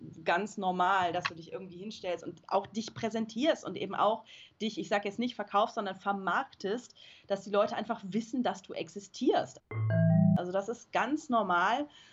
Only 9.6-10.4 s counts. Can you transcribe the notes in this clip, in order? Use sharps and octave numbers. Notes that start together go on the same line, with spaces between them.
A2
E3
G3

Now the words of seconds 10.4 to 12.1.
Also das ist ganz normal.